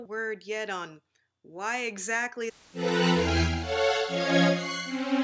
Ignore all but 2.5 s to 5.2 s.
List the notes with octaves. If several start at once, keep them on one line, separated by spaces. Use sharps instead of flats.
F3 C4 A4 B4 A#5 F#6
E2 E4 G5 G#5 F6 C7
A4 C#5 F5 F#5
F3 C#4 C#5 D#5 F5 G#6
C#6 F#6 C7
C4 C#4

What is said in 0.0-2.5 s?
word yet on why exactly